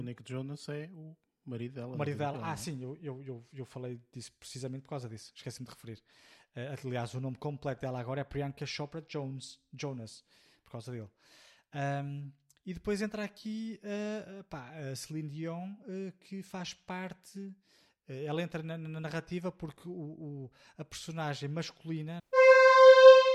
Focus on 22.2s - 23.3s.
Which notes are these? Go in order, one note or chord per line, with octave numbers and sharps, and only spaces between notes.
C5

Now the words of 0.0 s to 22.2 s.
Nick Jonas é o marido dela. O marido dela, ah, é? sim, eu, eu, eu, eu, falei disso precisamente por causa disso, esqueci-me de referir. Uh, aliás, o nome completo dela agora é Priyanka Chopra Jones, Jonas, por causa dele. Um, e depois entra aqui uh, pá, a Celine Dion, uh, que faz parte. Uh, ela entra na, na narrativa porque o, o, a personagem masculina,